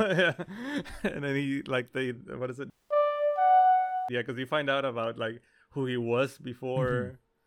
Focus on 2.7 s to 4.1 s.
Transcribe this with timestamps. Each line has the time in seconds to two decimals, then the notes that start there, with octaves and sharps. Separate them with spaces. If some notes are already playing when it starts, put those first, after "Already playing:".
2.91 D5
3.38 F#5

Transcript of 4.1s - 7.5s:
Yeah, because you find out about like who he was before